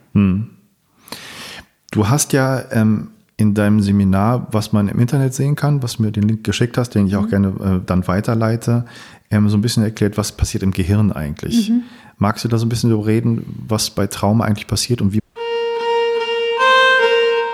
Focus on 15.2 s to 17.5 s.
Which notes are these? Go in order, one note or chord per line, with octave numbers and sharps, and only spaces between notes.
A#4
A#4
A#4
C5
A#4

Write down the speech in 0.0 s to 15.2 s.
Hm. Du hast ja ähm, in deinem Seminar, was man im Internet sehen kann, was mir den Link geschickt hast, den ich auch mhm. gerne äh, dann weiterleite, ähm, so ein bisschen erklärt, was passiert im Gehirn eigentlich. Mhm. Magst du da so ein bisschen so reden, was bei Trauma eigentlich passiert und wie